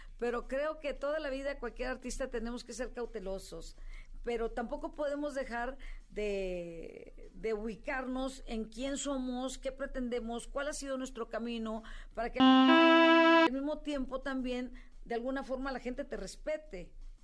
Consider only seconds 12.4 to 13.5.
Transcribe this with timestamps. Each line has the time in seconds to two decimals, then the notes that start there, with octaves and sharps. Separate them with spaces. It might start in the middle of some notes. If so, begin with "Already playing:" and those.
Already playing: C4
12.68 E4